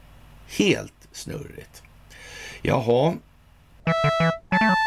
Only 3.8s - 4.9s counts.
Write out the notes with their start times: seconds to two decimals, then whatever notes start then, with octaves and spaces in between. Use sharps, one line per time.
3.87 E3 E5
4.04 D3
4.20 E3
4.52 F#3 A5
4.61 A3
4.69 F#3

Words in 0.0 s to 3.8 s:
Helt snurrigt. Jaha.